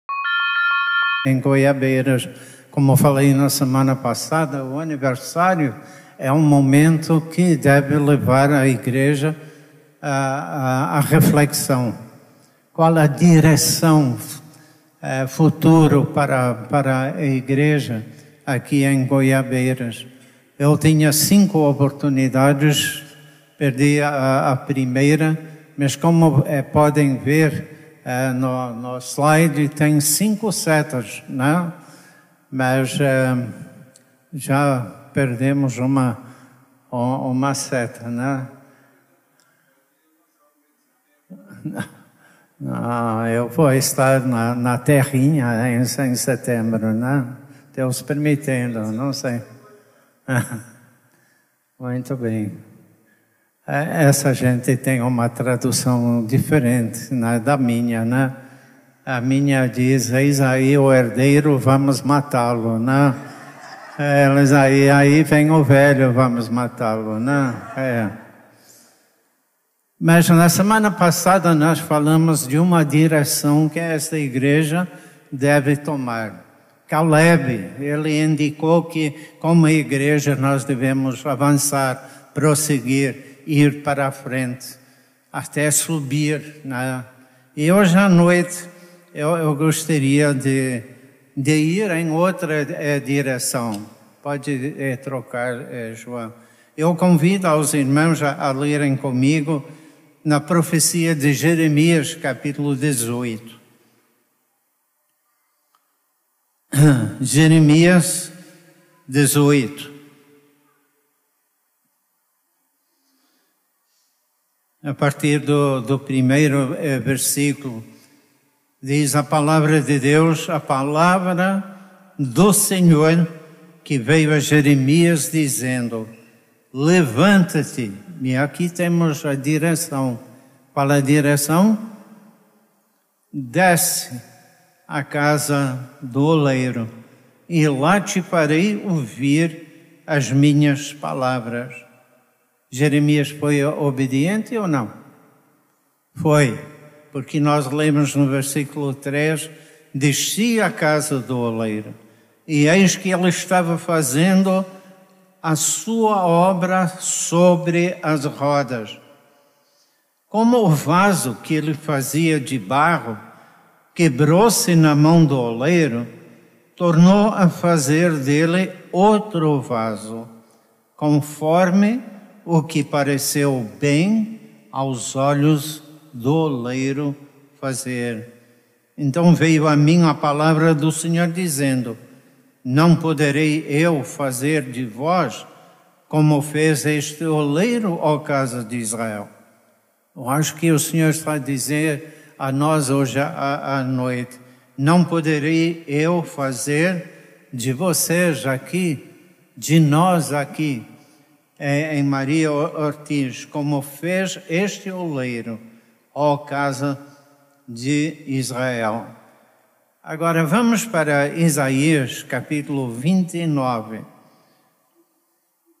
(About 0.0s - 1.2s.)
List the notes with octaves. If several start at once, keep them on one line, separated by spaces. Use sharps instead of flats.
C#6
F6 A6
C#6
F6 A6
C#6
F6
C#6